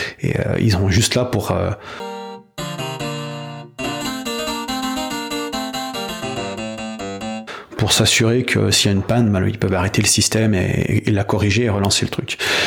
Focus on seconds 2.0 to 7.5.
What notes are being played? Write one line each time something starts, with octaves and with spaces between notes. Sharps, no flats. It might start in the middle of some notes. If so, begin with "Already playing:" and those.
Already playing: G3 A#3
D3 F3
C3 D#3
A#2 D3
C3
A#2 D3
D4
A3 C4
A#3 D4
D#4
A#3 D4
A3 C4
A3 C4
C4 D#4
A#3 D4
A#3 D4
A3 C4
A3 C4
G3 A#3
F3 A3
A2 C3
G2 A#2
A2
A2
G2
A2